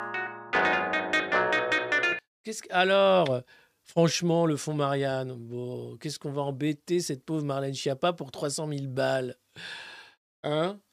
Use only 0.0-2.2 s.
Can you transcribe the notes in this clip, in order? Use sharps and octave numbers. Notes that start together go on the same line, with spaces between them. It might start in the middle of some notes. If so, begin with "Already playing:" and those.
Already playing: A#2 G#3
F#4
G#1 F#2 D#3 G#3 B3 F4
D#4
F4
D#4
D#4
B1 A#2 F#3 D4
D#4
D#4
D4
F4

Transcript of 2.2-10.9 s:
Qu'est-ce que... Alors Franchement, le fonds Marianne, bon, qu'est-ce qu'on va embêter cette pauvre Marlène Schiappa pour 300 000 balles? Hein?